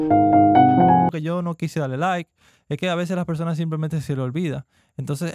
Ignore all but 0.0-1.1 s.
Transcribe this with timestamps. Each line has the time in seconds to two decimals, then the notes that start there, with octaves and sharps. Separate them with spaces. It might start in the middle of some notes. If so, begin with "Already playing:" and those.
Already playing: D#3
0.10 G#2 F5
0.33 G#2 F5
0.55 C3 F#5
0.77 F3 F#5
0.88 G#5